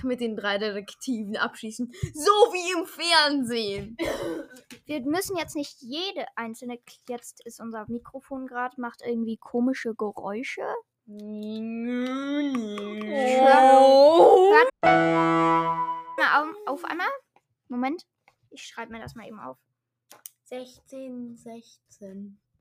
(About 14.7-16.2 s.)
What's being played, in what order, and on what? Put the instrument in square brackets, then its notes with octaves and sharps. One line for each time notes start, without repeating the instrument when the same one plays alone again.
[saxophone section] E3 [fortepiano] E5 F#5
[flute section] B5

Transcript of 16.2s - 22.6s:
mal auf, auf einmal. Moment. Ich schreibe mir das mal eben auf. 16, 16.